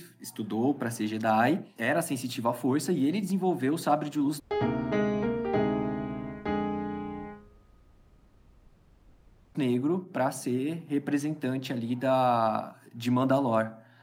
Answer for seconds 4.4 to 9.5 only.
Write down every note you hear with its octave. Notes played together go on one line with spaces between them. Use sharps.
G#4
D2 C3 D#3 A#3 A#4
G#3 G#4
A#3 A#4
G4
D2 C3 D#3 G#3 G#4
F2 D3 G#3 G#4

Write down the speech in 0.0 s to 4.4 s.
estudou para ser Jedi, era sensitivo à força e ele desenvolveu o sabre de luz